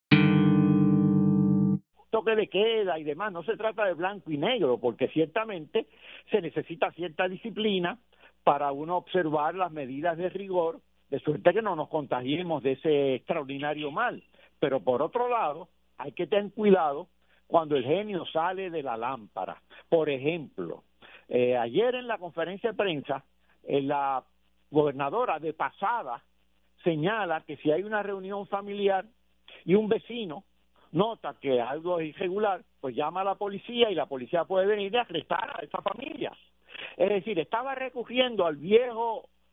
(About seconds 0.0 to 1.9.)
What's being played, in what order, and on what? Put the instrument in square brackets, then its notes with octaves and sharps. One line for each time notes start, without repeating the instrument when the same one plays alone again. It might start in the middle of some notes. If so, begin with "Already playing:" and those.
[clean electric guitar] G2 D3 D#3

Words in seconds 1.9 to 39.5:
toque de queda y demás, no se trata de blanco y negro, porque ciertamente se necesita cierta disciplina para uno observar las medidas de rigor, de suerte que no nos contagiemos de ese extraordinario mal. Pero por otro lado, hay que tener cuidado cuando el genio sale de la lámpara. Por ejemplo, eh, ayer en la conferencia de prensa, eh, la gobernadora de pasada señala que si hay una reunión familiar y un vecino nota que algo es irregular, pues llama a la policía y la policía puede venir a arrestar a esa familia. Es decir, estaba recogiendo al viejo